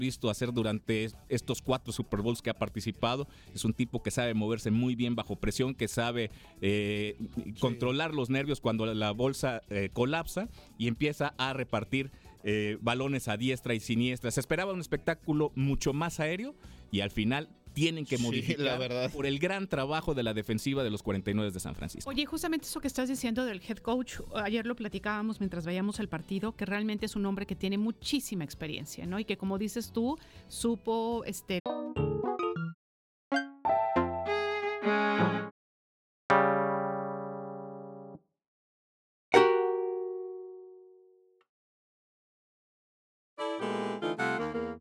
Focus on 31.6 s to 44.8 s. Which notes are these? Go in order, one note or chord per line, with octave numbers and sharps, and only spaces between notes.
B3 D#4 D5
E2 A2 D3 G#4 A4
B3 F#4 G#4
F4 A4 D#6
E3 F6
C#4 F5 G6
E5 G5 A5
F2 C4 F4
G#4
G#3 C#4
A2 F3 G3
C#3 G3
F#4 G4 A#4 F#5
E4 A4 D5
A#2 G#3 B3 E4 G4 A4
D3 E3 A3 C#4 D#4 F4
C3 G3 A3 F4 F5 F#5
D#2 A#3
E2 A#3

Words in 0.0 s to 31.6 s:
visto hacer durante es- estos cuatro Super Bowls que ha participado. Es un tipo que sabe moverse muy bien bajo presión, que sabe eh, controlar los nervios cuando la bolsa eh, colapsa y empieza a repartir eh, balones a diestra y siniestra. Se esperaba un espectáculo mucho más aéreo y al final tienen que Sí, modificar la verdad. por el gran trabajo de la defensiva de los 49 de San Francisco. Oye, justamente eso que estás diciendo del head coach, ayer lo platicábamos mientras veíamos el partido, que realmente es un hombre que tiene muchísima experiencia, ¿no? Y que como dices tú, supo este,